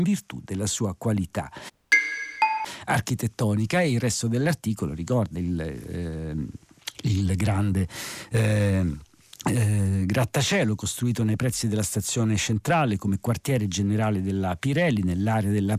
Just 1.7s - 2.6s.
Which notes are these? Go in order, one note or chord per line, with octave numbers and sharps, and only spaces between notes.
G#6 C7 C#7
A5